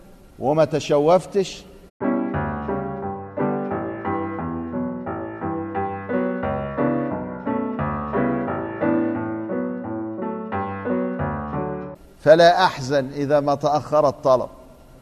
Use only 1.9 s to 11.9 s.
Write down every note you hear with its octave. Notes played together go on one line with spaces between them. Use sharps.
B2 G3 C#4 E4
D2
C#3 G3
G2
D3 G3 B3 D4
A1
G2 E3
E2
B2 F#3
A1
G2 E3
G2
F#3 B3
C#2
C#3 E3 B3 D4
B1
B2 A3 C#4
D2
C#3 G3 B3 E4
A1
A2 E3 B3 D4
A2
F#3 B3
A2
F#3 A3
G2
F#3 B3
D2
D3 F#3